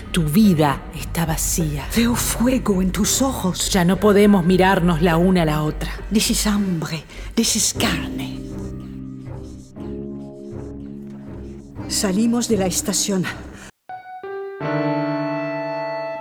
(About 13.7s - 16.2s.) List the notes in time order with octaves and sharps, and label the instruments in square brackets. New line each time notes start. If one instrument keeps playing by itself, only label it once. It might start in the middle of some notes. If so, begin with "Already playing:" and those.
[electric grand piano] F#5
G4
[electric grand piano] D3 D#3 D4 [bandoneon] E5 A5